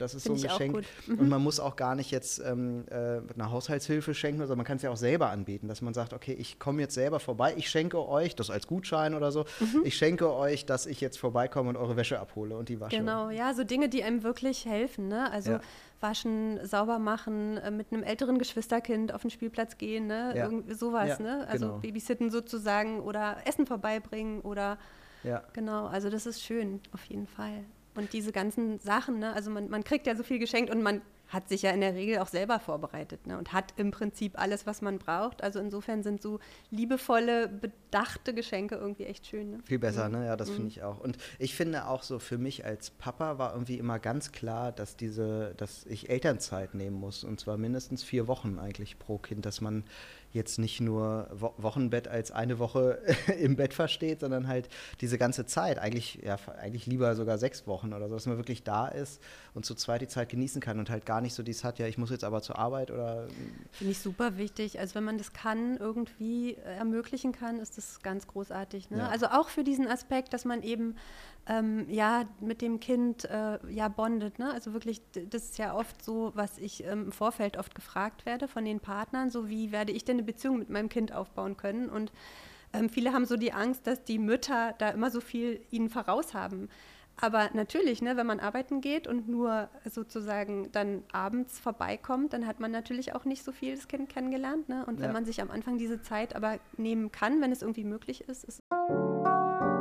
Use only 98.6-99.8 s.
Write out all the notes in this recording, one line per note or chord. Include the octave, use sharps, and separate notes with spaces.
F4
D3 F#3 A3 C#4
F#4
C#3 F#3 A#3 D4 G4